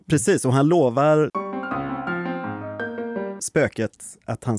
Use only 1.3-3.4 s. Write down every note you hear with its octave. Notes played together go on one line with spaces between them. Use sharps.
G3 C#6
C4
F6
C#2 D#6
C4
F3 F6
C4
G#2
D#4
A#3 G6
A#3
G3